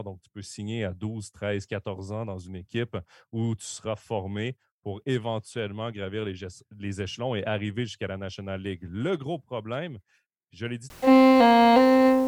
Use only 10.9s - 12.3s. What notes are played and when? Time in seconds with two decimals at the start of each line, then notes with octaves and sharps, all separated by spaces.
11.04 C4
11.40 A#3
11.76 C4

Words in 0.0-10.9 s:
Donc, tu peux signer à 12, 13, 14 ans dans une équipe où tu seras formé pour éventuellement gravir les, échelons et arriver jusqu'à la National League. Le gros problème, je l'ai dit